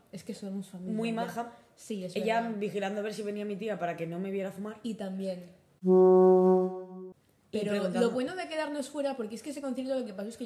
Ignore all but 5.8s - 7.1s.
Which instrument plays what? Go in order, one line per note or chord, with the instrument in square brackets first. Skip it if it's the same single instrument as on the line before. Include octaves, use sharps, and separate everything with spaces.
[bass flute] F#3